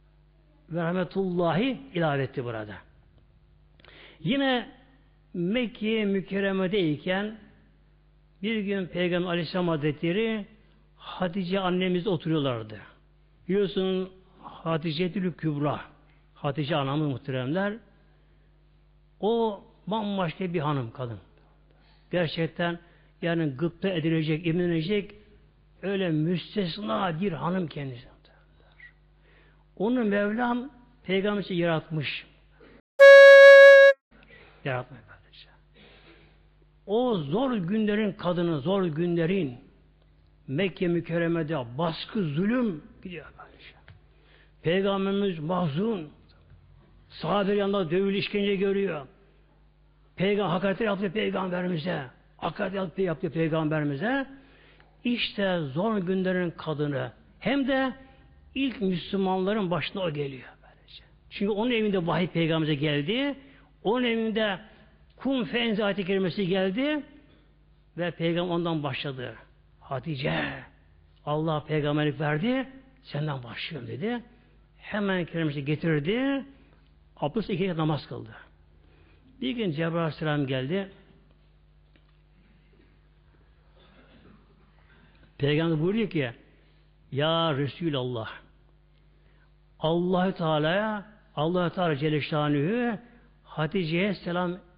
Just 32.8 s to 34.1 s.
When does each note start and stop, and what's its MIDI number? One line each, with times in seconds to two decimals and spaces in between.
33.00 33.89 73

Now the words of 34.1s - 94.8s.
Yaratmış kardeşler. O zor günlerin kadını, zor günlerin Mekke mükerremede baskı, zulüm gidiyor kardeşler. Peygamberimiz mahzun. Sahabe yanında dövül işkence görüyor. Peygamber hakaret yaptı peygamberimize. Hakaret yaptı, yaptı peygamberimize. İşte zor günlerin kadını. Hem de ilk Müslümanların başına o geliyor. Çünkü onun evinde vahiy peygamberimize geldi. Onun evinde kum fenzi ayeti kerimesi geldi ve peygamber ondan başladı. Hatice Allah peygamberlik verdi senden başlıyorum dedi. Hemen kerimesi getirdi. Abdest iki namaz kıldı. Bir gün Cebrail Aleyhisselam geldi. Peygamber buyuruyor ki Ya Resulallah Allahü Teala'ya Allah Teala Celle Şanühü Hatice'ye selam